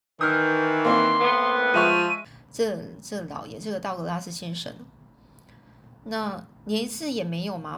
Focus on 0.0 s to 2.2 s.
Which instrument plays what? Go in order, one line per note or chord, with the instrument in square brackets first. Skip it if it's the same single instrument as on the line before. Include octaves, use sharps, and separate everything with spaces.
[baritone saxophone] D#3 [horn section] E3 [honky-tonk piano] D#6 F6 [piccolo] G6
[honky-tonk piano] A#3 C4 E4 [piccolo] C6
[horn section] A2 B3
[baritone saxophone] F3 [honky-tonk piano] G#3 E5 C#6 [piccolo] D#7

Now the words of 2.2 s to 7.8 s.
这这老爷，这个道格拉斯先生。”那连一次也没有吗？